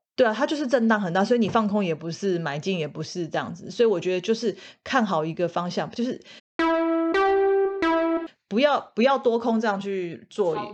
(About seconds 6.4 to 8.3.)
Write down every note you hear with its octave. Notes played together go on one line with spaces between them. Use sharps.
E4
G4
E4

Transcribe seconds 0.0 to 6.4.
对啊，它就是震荡很大，所以你放空也不是，买进也不是这样子。所以我觉得就是看好一个方向，就是